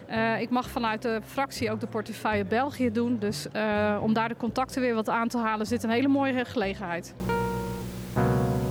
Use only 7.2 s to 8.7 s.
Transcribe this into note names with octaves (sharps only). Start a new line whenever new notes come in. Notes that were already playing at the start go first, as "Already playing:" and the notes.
Already playing: B1 A#2 F#3
A#4
C#2 B2 F#3 A#3